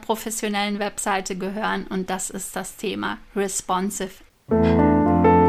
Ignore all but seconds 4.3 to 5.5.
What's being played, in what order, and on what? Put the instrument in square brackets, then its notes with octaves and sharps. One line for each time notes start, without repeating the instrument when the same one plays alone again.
[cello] E2 [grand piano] A3
[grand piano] D4
[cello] F2 [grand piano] F4
[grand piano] A4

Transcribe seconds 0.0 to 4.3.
professionellen Webseite gehören. Und das ist das Thema Responsive